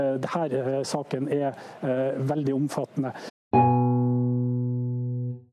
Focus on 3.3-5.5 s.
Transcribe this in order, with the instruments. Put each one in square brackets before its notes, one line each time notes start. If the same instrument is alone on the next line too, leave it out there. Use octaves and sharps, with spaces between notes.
[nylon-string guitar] B2 G#5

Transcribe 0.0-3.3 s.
denne saken er veldig omfattende.